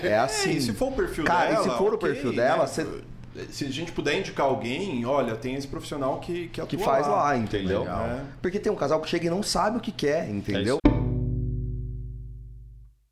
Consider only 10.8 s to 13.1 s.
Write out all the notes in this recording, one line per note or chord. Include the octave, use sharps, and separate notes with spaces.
G#1 B2 D4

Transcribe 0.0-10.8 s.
É assim. É, e se for o perfil Cara, dela. e se for o ok, perfil dela, né? você Se a gente puder indicar alguém, olha, tem esse profissional que, que atua que faz lá, entendeu? Legal. É. Porque tem um casal que chega e não sabe o que quer, entendeu?